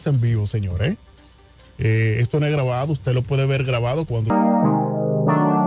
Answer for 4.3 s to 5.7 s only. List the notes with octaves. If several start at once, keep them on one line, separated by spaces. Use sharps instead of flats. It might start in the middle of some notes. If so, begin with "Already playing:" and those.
Already playing: G3 A#3 D#4
C3 D#3 G#3
D#3 F#3 A3 D4